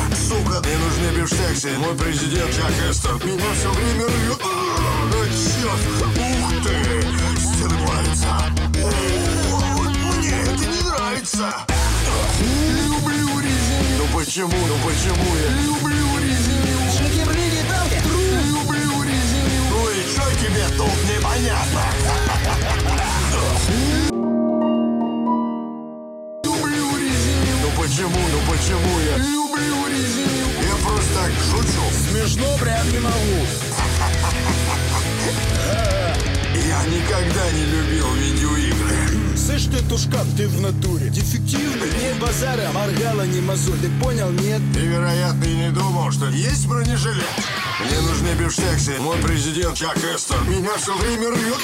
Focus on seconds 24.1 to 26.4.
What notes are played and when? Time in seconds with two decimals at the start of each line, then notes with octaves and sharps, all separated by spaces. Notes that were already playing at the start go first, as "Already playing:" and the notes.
Already playing: A#2 G3 A#3
24.23 D#4
24.49 A#3
24.61 A#5
24.75 D#3
25.00 A#3 A#5
25.26 D#3 B5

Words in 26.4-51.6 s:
Ну почему, ну почему я люблю резину? Я просто так шучу. Смешно прям не могу. Я никогда не любил видеоигры. Слышь ты, тушкан, ты в натуре Дефективный, не базара, моргала, не мозоль Ты понял, нет? Ты, вероятно, и не думал, что есть бронежилет. Мне нужны бифштексы. Мой президент Чак Эстон меня все время рвет.